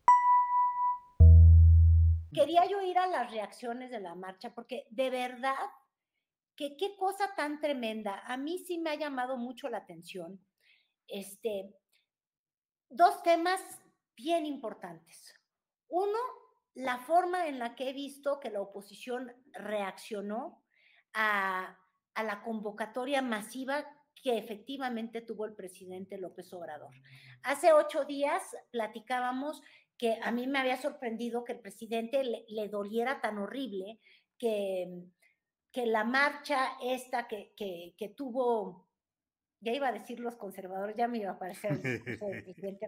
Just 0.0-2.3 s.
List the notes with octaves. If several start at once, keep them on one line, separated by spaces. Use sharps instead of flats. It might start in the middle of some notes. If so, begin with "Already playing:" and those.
B5
E2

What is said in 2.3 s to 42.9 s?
quería yo ir a las reacciones de la marcha, porque de verdad qué cosa tan tremenda. A mí sí me ha llamado mucho la atención. Este, dos temas bien importantes. Uno, la forma en la que he visto que la oposición reaccionó a, a la convocatoria masiva que efectivamente tuvo el presidente López Obrador. Hace ocho días platicábamos que a mí me había sorprendido que el presidente le doliera tan horrible que que la marcha esta que, que, tuvo, ya iba a decir los conservadores, ya me iba a parecer el presidente.